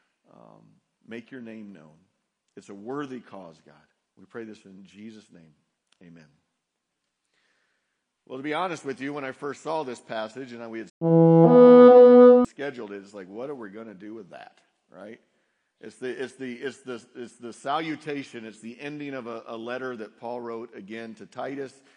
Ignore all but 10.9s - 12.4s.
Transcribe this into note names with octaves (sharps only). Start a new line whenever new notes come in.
E3
B3
B3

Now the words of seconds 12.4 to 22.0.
scheduled it, it's like, what are we going to do with that, right? It's the, it's the, it's the, it's the salutation. It's the ending of a, a letter that Paul wrote again to Titus